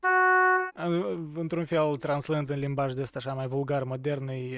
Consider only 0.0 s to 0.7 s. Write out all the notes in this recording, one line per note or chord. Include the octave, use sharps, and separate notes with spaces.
F#4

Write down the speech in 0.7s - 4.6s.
Într-un fel, translând în limbaj de ăsta așa mai vulgar, modern,